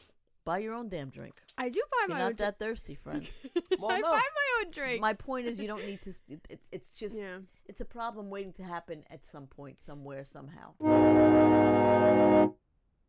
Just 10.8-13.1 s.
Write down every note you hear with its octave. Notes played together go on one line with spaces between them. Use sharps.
G#2 B2 D#4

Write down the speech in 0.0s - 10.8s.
Buy your own damn drink. I do buy my own drink. You're my own. not that thirsty, friend. Well, I no. buy my own drink. My point is, you don't need to. It, it, it's just, Yeah. it's a problem waiting to happen at some point, somewhere, somehow.